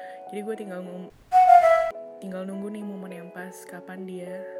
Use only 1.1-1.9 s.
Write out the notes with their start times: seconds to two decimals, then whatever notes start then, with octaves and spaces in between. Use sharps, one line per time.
1.33 F#5
1.47 F5
1.62 E5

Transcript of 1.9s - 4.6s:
tinggal nunggu nih momen yang pas kapan dia